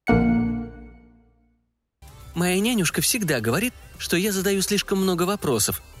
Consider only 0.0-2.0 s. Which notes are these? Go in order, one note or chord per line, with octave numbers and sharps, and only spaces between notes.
A#1 D3 A#3 F#5 C#7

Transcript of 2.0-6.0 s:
«Моя нянюшка всегда говорит, что я задаю слишком много вопросов.